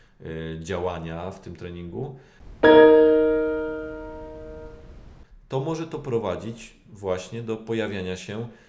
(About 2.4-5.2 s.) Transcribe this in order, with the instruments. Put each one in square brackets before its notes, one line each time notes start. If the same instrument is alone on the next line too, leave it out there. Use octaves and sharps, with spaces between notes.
[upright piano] D#4 A#4 G#6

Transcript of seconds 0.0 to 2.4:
y, działania w tym treningu,